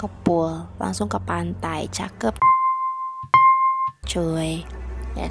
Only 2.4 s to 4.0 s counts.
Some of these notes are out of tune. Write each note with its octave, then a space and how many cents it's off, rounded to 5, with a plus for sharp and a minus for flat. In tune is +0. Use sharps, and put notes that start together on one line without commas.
C6 +0
C6 +15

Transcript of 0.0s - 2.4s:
ke pool langsung ke pantai. Cakep